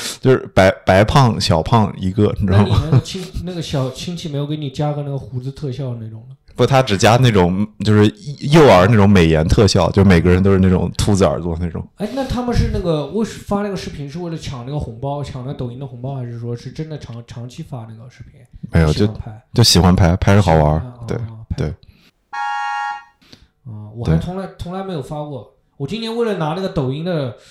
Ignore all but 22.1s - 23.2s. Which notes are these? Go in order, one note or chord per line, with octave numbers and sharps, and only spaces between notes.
G#5 A#5 C#6 F6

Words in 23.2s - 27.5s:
啊，我还从来从来没有发过。我今年为了拿那个抖音的